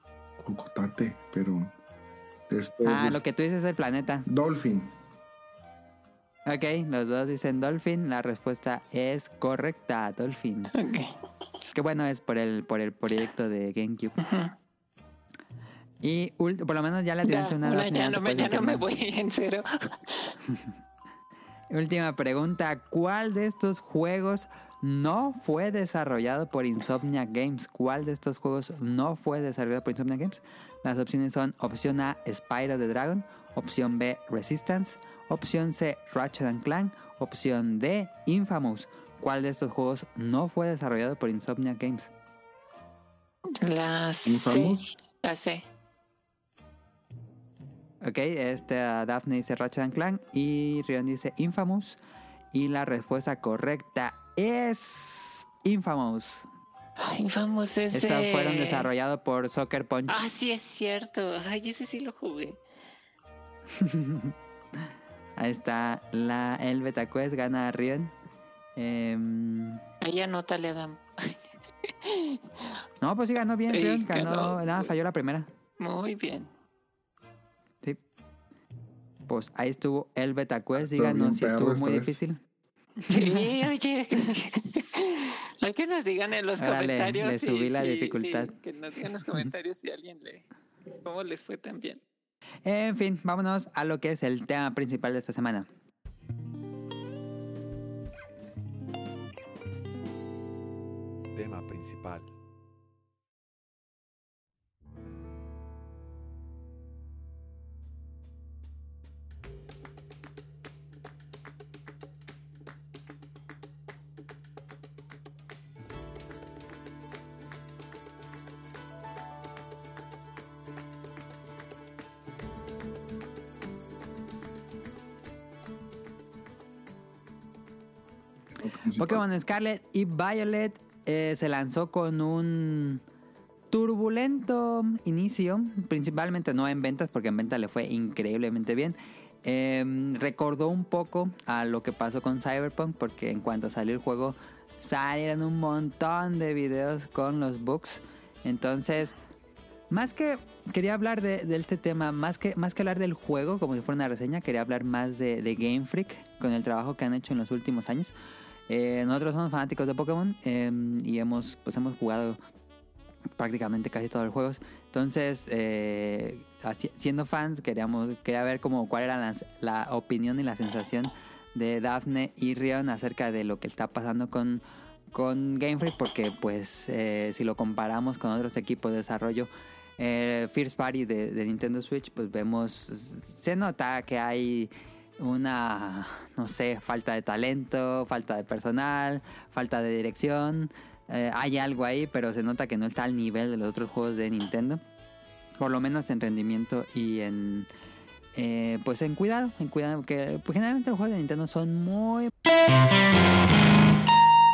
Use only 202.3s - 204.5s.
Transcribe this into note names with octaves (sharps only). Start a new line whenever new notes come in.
E4 E5
C3
G3
F#2 F3
D#2 G#3
A#5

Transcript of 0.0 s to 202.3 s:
Jocotate, pero. Esto Ah, es lo que tú dices es el planeta. Dolphin. Ok, los dos dicen Dolphin. La respuesta es correcta, Dolphin. Ok. Que bueno, es por el, por el proyecto de GameCube. Y ult- por lo menos ya la tienes una, una, ya no me, puedes ya no me enfermar. voy en cero. Última pregunta. ¿Cuál de estos juegos no fue desarrollado por Insomnia Games? ¿Cuál de estos juegos no fue desarrollado por Insomnia Games? Las opciones son opción A, Spyro the Dragon, opción B, Resistance, opción C, Ratchet and Clank, opción D, Infamous. ¿Cuál de estos juegos no fue desarrollado por Insomnia Games? La C. Infamous. La C. Ok, este uh, Daphne dice Ratchet and Clank y Rion dice Infamous. Y la respuesta correcta es Infamous. Ay, Infamous es Estos de- fueron desarrollados por Soccer Punch. Ah, sí, es cierto. Ay, ese sí lo jugué. Ahí está la, el Beta Quest, gana Rion. Em, Ahí anótale, Adam. no, pues sí ganó bien, Rion. Ganó, ganó. nada, falló la primera. Muy bien. Sí. Pues ahí estuvo el Beta Quest. Díganos si estuvo muy vez. difícil. Sí, oye. Hay que nos digan en los Órale, comentarios. le si- subí la si- dificultad. sí, que nos digan en los comentarios si alguien le. ¿Cómo les fue tan bien? En fin, vámonos a lo que es el tema principal de esta semana. Tema principal. Pokémon Scarlet y Violet eh, se lanzó con un turbulento inicio, principalmente no en ventas, porque en ventas le fue increíblemente bien. Eh, recordó un poco a lo que pasó con Cyberpunk, porque en cuanto salió el juego salieron un montón de videos con los bugs. Entonces, más que quería hablar de, este tema, más que, más que hablar del juego, como si fuera una reseña, quería hablar más de Game Freak, con el trabajo que han hecho en los últimos años. Eh, nosotros somos fanáticos de Pokémon eh, y hemos, pues hemos jugado prácticamente casi todos los juegos. Entonces, eh, siendo fans, queríamos quería ver como cuál era la, la opinión y la sensación de Daphne y Rion acerca de lo que está pasando con, con Game Freak, porque pues eh, si lo comparamos con otros equipos de desarrollo, eh, First Party de, de Nintendo Switch, pues vemos, se nota que hay una, no sé, falta de talento, falta de personal, falta de dirección. Eh, hay algo ahí, pero se nota que no está al nivel de los otros juegos de Nintendo. Por lo menos en rendimiento y en... eh, pues en cuidado, en cuidado, que pues generalmente los juegos de Nintendo son muy,